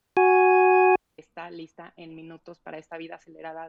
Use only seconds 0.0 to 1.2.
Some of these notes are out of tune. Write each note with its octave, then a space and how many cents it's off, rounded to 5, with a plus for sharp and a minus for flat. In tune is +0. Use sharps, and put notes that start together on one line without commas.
F#4 +0 G#5 +0